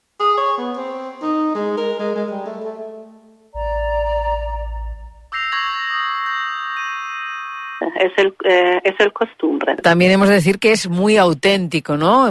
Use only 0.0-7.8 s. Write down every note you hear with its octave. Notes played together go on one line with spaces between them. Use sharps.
G#4
C#5
B3
C4
D#4
G#3
A#4
G#3
G#3
G3
A3
A3
A1 D5 A#5
D6 E6 G6 A#6 C7 F7
C#6 G6 G#6 A#6 F#7
D#6
G6
D#7 F#7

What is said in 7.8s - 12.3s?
Es el, eh, es el costumbre. También hemos de decir que es muy auténtico, ¿no?